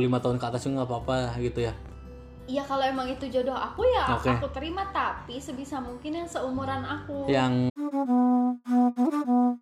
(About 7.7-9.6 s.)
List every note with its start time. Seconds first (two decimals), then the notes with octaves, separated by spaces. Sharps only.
7.77 D4
7.92 C#4
8.07 B3
8.67 B3
8.97 B3
9.06 E4
9.11 D4
9.26 B3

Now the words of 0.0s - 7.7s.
tahun ke atas juga nggak apa-apa gitu ya Iya kalau emang itu jodoh aku ya Oke. aku terima tapi sebisa mungkin yang seumuran aku. yang